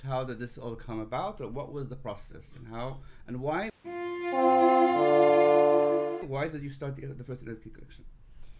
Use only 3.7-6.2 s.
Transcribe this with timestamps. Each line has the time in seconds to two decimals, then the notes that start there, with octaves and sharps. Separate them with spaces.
3.88 F4
4.33 C4
4.96 D3